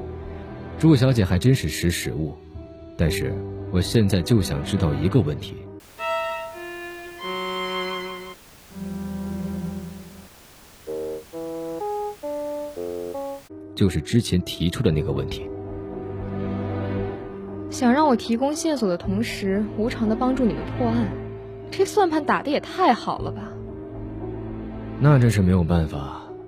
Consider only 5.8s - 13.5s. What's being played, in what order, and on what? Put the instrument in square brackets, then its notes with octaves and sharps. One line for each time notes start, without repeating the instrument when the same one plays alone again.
[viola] E5 A#5
F4
F#3 C6
[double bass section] E2 F3 G3
[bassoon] D#2
E3
G#4
D4
F2
C#4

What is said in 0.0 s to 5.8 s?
朱小姐还真是识时务，但是我现在就想知道一个问题，